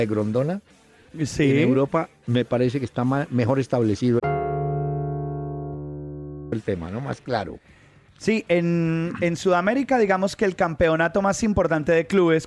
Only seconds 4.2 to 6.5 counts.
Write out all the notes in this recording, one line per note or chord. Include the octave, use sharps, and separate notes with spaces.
D2 G#4 F5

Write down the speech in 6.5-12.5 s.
el tema, ¿no? Más claro. Sí, en, en Sudamérica, digamos que el campeonato más importante de clubes,